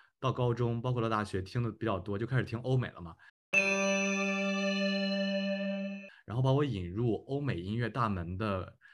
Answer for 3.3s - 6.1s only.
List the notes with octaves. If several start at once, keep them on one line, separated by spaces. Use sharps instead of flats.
G3 D5 D#7 E7